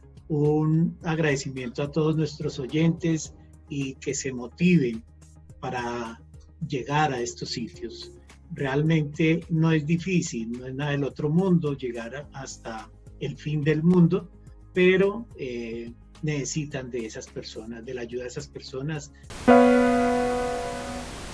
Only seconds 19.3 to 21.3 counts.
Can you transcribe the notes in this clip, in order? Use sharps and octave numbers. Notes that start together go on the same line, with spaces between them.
B3 B4 C#5 F5